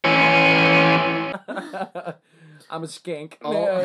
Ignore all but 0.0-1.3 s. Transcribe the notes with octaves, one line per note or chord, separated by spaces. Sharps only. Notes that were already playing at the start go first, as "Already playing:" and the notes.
E3 C#4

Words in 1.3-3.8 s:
I'm a skank. Nee, Oh.